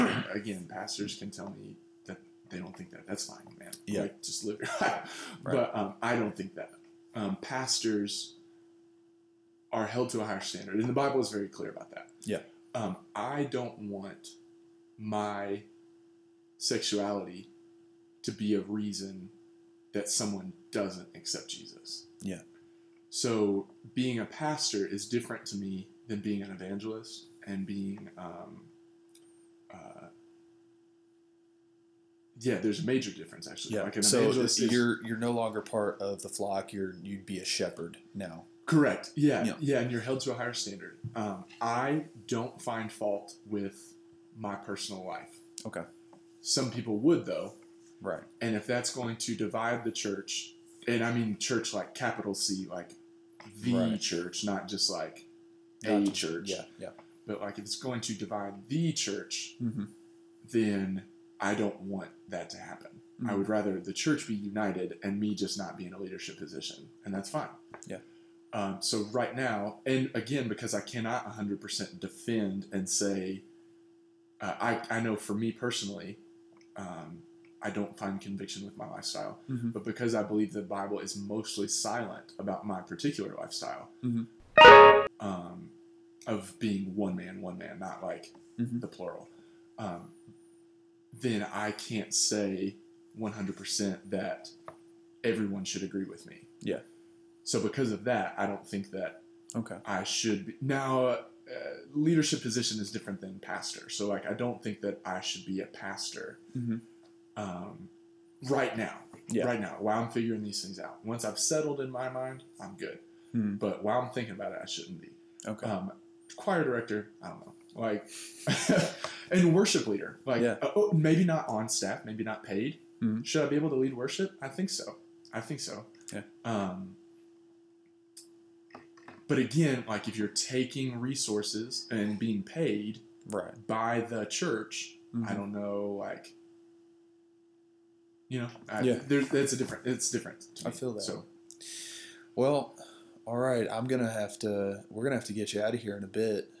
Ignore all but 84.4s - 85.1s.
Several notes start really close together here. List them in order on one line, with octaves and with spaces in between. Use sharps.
D#5 A#5 B4 G#4 C#5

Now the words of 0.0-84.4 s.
again, pastors can tell me they don't think that. That's fine, man. Yeah. Like, just live your life. But um, I don't think that. Um, pastors are held to a higher standard, and the Bible is very clear about that. Yeah. Um, I don't want my sexuality to be a reason that someone doesn't accept Jesus. Yeah. So being a pastor is different to me than being an evangelist and being, um, uh, yeah, there's a major difference actually. Yeah. Like an so is- you're you're no longer part of the flock. You're you'd be a shepherd now. Correct. Yeah, Yeah. yeah, and you're held to a higher standard. Um, I don't find fault with my personal life. Okay. Some people would, though, Right. and if that's going to divide the church, and I mean church like capital C, like the Right. church, not just like a church, Yeah. Yeah. but like if it's going to divide the church, Mm-hmm. then I don't want that to happen. I Mhm. would rather the church be united and me just not be in a leadership position, and that's fine. Yeah. Um, so right now, and again, because I cannot 100% defend and say, uh, I, I know for me personally, um, I don't find conviction with my lifestyle, Mhm. but because I believe the Bible is mostly silent about my particular lifestyle Mhm.